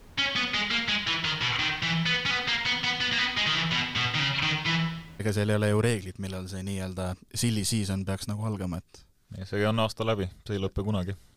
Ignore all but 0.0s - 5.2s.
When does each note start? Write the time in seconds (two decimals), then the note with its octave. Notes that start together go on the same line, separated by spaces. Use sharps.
0.19 C#4
0.36 B3
0.54 G#3
0.71 A#3
0.88 G#3
1.07 E3
1.24 D#3
1.41 B2
1.59 D#3
1.83 E3
2.06 B3
2.26 C#4
2.31 B3
2.48 A#3
2.66 B3
2.84 B3
3.01 B3
3.12 A#3
3.18 B3
3.37 G#3
3.46 D#3
3.54 E3
3.71 B2
3.96 B2
4.14 D#3
4.19 C#3
4.43 D#3
4.66 E3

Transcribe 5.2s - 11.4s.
ega seal ei ole ju reeglid, millal see nii-öelda silly season peaks nagu algama, et ja see on aasta läbi, see ei lõpe kunagi.